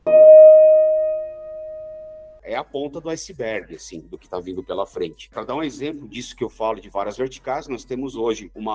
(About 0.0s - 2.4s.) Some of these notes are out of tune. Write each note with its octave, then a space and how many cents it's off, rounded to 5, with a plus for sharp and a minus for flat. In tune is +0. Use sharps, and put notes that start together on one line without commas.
D#5 +5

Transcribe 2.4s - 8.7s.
É a ponta do iceberg, assim, do que está vindo pela frente. Para dar um exemplo disso que eu falo de várias verticais, nós temos hoje uma